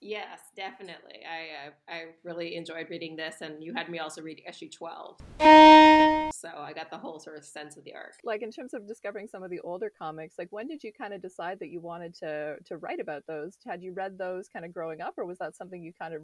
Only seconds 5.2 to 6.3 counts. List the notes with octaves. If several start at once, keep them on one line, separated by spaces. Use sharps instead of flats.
D#4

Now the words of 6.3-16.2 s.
so I got the whole sort of sense of the arc. Like in terms of discovering some of the older comics, like when did you kind of decide that you wanted to to write about those? Had you read those kind of growing up, or was that something you kind of